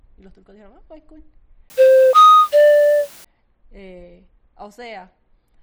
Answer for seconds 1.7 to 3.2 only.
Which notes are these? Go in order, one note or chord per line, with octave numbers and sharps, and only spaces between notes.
C5
D#6
D5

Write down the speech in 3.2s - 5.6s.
Eh, o sea,